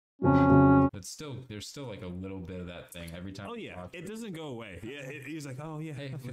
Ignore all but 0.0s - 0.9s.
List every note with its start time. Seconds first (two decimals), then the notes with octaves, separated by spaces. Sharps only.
0.21 F2 C#3 F#3 C#4
0.49 F2 C#3 F#3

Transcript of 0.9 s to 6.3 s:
It's still there's still like a little bit of that thing every time. Oh yeah, it doesn't go away. Yeah, it, he's like, oh yeah, Hey,